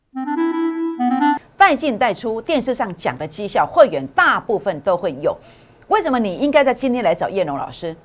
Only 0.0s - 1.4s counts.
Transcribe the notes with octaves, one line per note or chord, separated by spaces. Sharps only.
C4
D4
E4
E4
B3
C4
D4